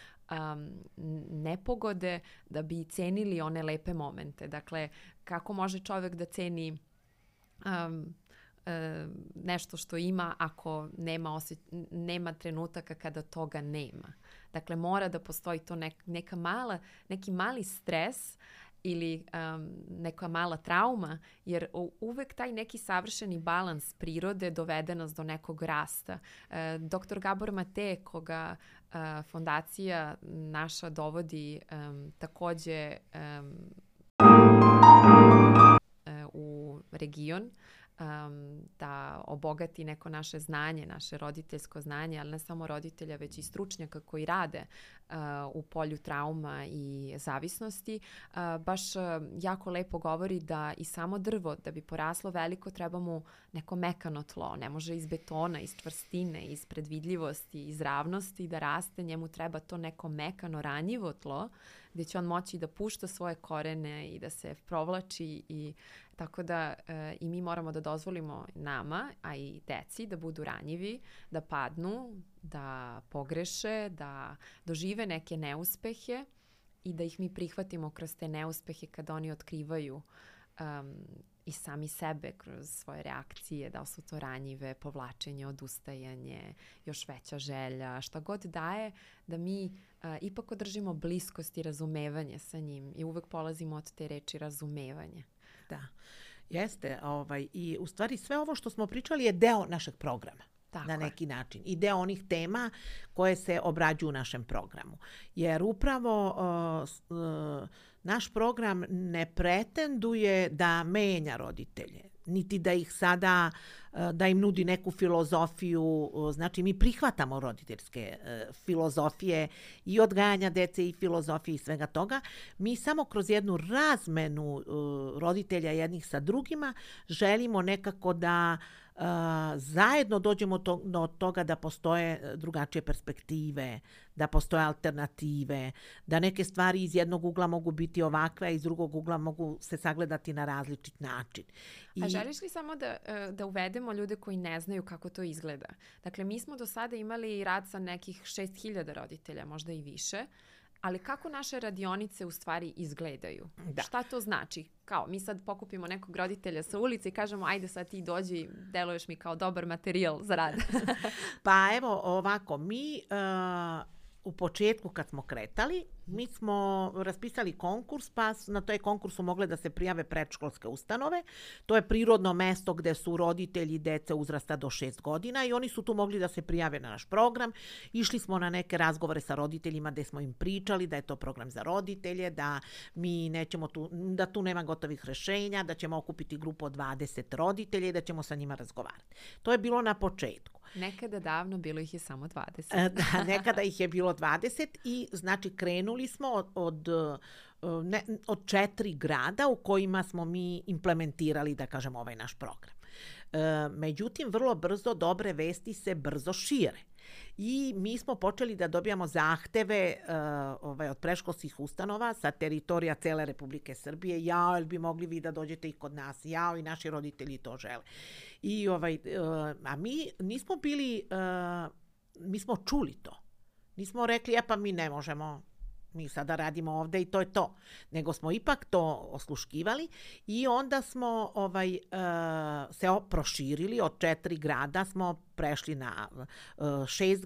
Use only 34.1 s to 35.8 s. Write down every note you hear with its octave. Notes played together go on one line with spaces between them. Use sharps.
A2 G3 A#3 D#6
C6
A#5
A2 G3 A#3 D#6
D6
D#6
D6